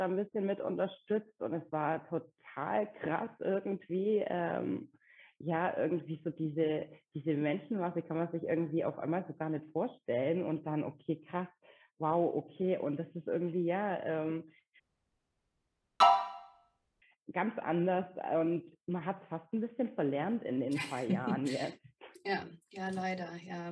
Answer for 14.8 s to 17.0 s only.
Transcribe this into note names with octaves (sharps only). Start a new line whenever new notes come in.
F5 G5 A#5 B5 D6 E6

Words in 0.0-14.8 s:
da ein bisschen mit unterstützt und es war total krass irgendwie. Ähm, ja, irgendwie so diese, diese Menschenmasse kann man sich irgendwie auf einmal so gar nicht vorstellen und dann, okay, krass, wow, okay, und das ist irgendwie ja ähm,